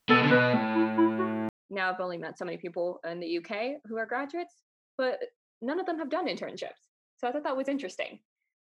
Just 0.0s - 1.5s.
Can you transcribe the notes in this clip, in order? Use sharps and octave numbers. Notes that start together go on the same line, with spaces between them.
B2 A4
D3
B2 B4
A2
E4
E4
F#4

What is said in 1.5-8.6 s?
now have only met so many people in the UK who are graduates, but none of them have done internships. So I thought that was interesting.